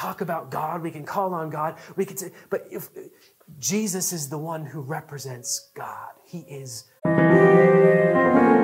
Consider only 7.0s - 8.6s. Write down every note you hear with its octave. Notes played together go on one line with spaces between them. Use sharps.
E3 D#5
E3
F3 G4
F#3
C5
D#5
F4
C4
B3
A#3 C#4
A3